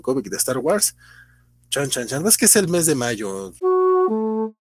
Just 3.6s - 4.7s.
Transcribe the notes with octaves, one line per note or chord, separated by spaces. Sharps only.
F#4
A3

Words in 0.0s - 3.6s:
un cómic de Star Wars. Chan, chan, chan. Es que es el mes de mayo.